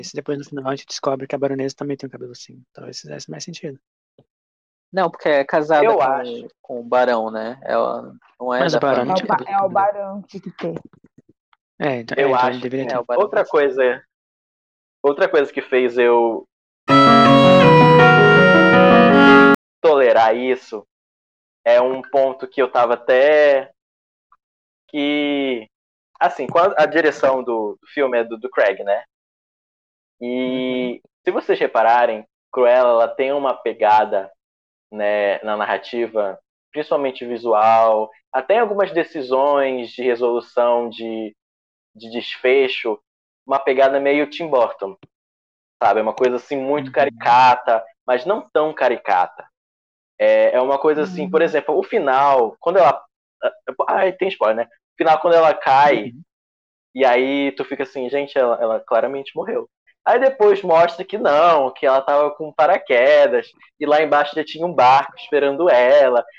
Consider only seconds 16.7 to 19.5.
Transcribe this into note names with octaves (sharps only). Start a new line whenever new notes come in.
C#3 E5
A#3
C#3 C#5
F#3
D#3 B4
B3
F#4 A#4
G#3
F#3
E4
F#3 B3
A#3
G#3 C#4
G#4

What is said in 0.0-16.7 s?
Depois no final a gente descobre que a baronesa também tem um cabelo assim. Talvez fizesse mais sentido. Não, porque é casada Eu com, acho. com o barão, né? Ela não é Mas da o barão É não ba- cabelo é o barão que tem. É, então, Eu é, então acho ele deveria que ter. é, o barão. outra coisa, outra coisa que fez eu